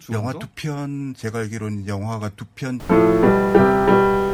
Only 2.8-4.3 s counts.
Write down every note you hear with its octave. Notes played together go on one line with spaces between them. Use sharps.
A2 F3 A4
B2 G3
C3 G3 G4
B2 G3